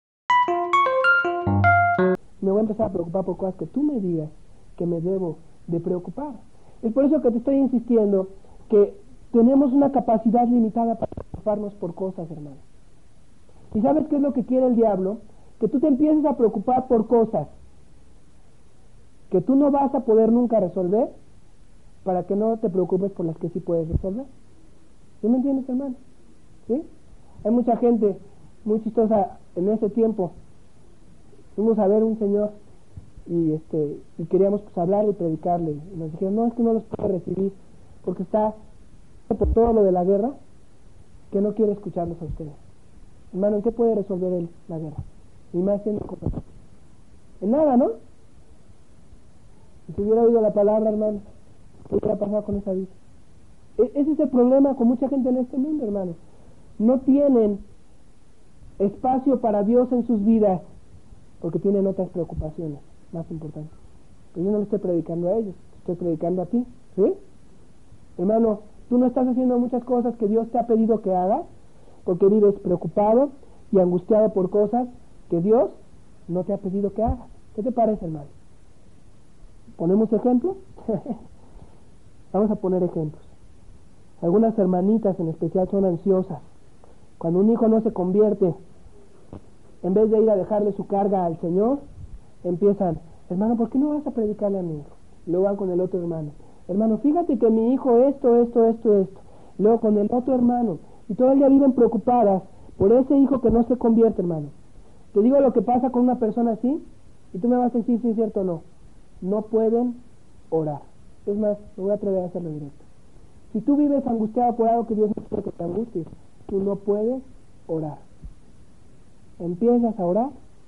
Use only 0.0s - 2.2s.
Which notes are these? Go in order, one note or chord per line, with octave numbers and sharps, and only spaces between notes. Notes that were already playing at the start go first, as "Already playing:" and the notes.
B5
F4
C#6
C5
F6
F4
G2
F5
F#3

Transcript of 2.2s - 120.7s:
me voy a empezar a preocupar por cosas que tú me digas que me debo de preocupar. Es por eso que te estoy insistiendo que tenemos una capacidad limitada para preocuparnos por cosas, hermano. ¿Y sabes qué es lo que quiere el diablo? Que tú te empieces a preocupar por cosas que tú no vas a poder nunca resolver para que no te preocupes por las que sí puedes resolver. ¿Sí me entiendes, hermano? ¿Sí? Hay mucha gente muy chistosa en ese tiempo. Fuimos a ver un señor y este y queríamos pues hablarle y predicarle y nos dijeron no es que no los puede recibir porque está por todo lo de la guerra que no quiere escucharlos a ustedes hermano ¿en qué puede resolver él la guerra? y más en nada ¿no? si hubiera oído la palabra hermano ¿qué hubiera pasado con esa vida? E-, ese es el problema con mucha gente en este mundo hermano no tienen espacio para Dios en sus vidas porque tienen otras preocupaciones más importantes. Pero yo no le estoy predicando a ellos, estoy predicando a ti. ¿Sí? Hermano, tú no estás haciendo muchas cosas que Dios te ha pedido que hagas porque vives preocupado y angustiado por cosas que Dios no te ha pedido que hagas. ¿Qué te parece, hermano? ¿Ponemos ejemplo? Vamos a poner ejemplos. Algunas hermanitas en especial son ansiosas. Cuando un hijo no se convierte, en vez de ir a dejarle su carga al Señor, empiezan, hermano, ¿por qué no vas a predicarle a mi hijo? Luego van con el otro hermano, hermano, fíjate que mi hijo esto, esto, esto, esto. Luego con el otro hermano. Y todo el día viven preocupadas por ese hijo que no se convierte, hermano. Te digo lo que pasa con una persona así, y tú me vas a decir si es cierto o no. No pueden orar. Es más, me voy a atrever a hacerlo directo. Si tú vives angustiado por algo que Dios no quiere que te angusties, tú no puedes orar. Empiezas a orar